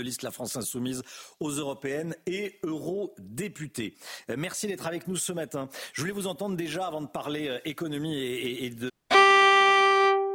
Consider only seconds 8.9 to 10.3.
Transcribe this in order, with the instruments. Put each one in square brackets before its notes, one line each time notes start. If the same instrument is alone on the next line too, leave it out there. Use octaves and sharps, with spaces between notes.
[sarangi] G4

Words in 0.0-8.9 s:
liste La France Insoumise aux européennes et eurodéputés. Euh, merci d'être avec nous ce matin. Je voulais vous entendre déjà avant de parler euh, économie et,